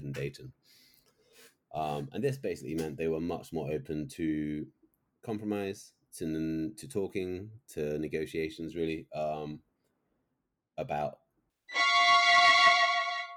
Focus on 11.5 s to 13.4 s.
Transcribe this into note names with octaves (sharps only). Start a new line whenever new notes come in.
F5 C#6 B6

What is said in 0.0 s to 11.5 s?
in Dayton. Um, and this basically meant they were much more open to compromise, to, to talking, to negotiations, really, um, about